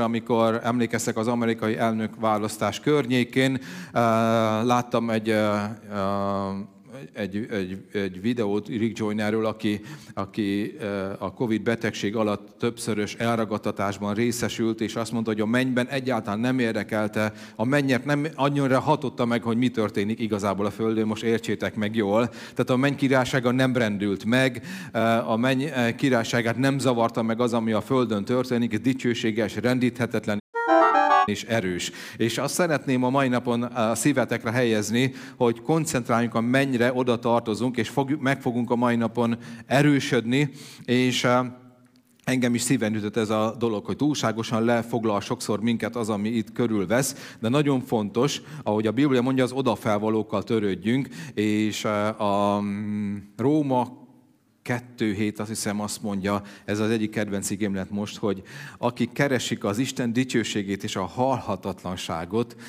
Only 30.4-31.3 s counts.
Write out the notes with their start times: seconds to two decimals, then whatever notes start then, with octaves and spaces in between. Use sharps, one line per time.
30.55 A#4
30.68 E4 F4 G5
30.81 G4 A4 F5 A#5
30.94 D4 G5 G#5
31.10 G4 F#5 G#5 C#6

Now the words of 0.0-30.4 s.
amikor emlékeztek az amerikai elnök választás környékén. Láttam egy egy, egy, egy videót Rick Joynerről, aki, aki a Covid betegség alatt többszörös elragadtatásban részesült, és azt mondta, hogy a mennyben egyáltalán nem érdekelte, a mennyet nem annyira hatotta meg, hogy mi történik igazából a Földön, most értsétek meg jól. Tehát a menny királysága nem rendült meg, a menny királyságát nem zavarta meg az, ami a Földön történik, dicsőséges, rendíthetetlen